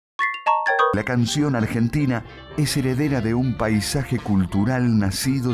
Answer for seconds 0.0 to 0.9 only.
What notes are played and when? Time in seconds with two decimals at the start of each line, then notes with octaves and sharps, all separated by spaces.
0.19 C#6 A6 B6 C7
0.34 F7
0.46 D#5 A5 A#5 C#6
0.66 A#4 C#5 G5 G#6 A6
0.79 A#4 B4 B5 C#6 D#6 G6